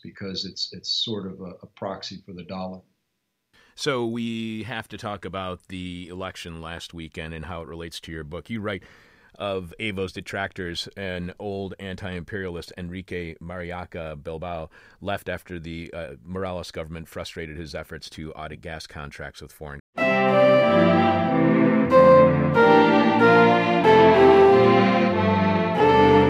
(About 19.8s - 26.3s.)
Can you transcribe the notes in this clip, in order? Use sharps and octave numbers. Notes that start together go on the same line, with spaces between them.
C3 G3 C4 G4 E5
D5
G2 F3 A#3 E4 G4
C3 E3 A3
F2 D3 A3 C5
A2 E3 A#3 D4 G4 A#4
A#2 F3 A#3 D4 F4 A#4
F2 C3 E3 A3 E4 A4
G4
A#2 G3 C4 F4
G2 F3 A3
E2 C3 G3 A#3 D4 A4